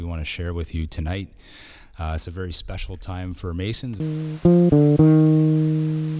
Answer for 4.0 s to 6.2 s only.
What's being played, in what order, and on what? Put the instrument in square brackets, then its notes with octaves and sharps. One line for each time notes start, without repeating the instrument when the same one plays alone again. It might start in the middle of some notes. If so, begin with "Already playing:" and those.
Already playing: [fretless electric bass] D#3
F3
D3
D#3